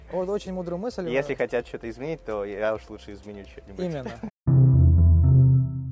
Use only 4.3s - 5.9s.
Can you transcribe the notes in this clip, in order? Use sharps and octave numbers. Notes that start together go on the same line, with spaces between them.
C3 E3
E2
E2
C3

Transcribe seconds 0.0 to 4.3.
Вот очень мудрую мысль. Если хотят что-то изменить, то я уж лучше изменю что-нибудь. Именно,